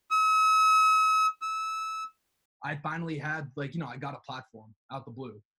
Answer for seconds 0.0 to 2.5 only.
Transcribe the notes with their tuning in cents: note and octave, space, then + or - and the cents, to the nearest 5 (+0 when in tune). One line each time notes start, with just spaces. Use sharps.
E6 -45
E6 -20